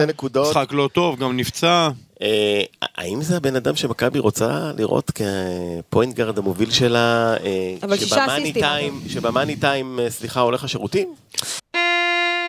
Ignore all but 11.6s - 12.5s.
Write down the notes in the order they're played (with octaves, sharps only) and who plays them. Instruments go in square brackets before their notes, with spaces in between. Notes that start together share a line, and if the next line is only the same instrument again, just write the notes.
[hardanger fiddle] F4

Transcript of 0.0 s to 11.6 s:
נקודות. משחק לא טוב, גם נפצע. אה, האם זה הבן אדם שמכבי רוצה לראות כ point guard המוביל שלה, אה, שב money time, שב money time, סליחה, הולך לשירותים?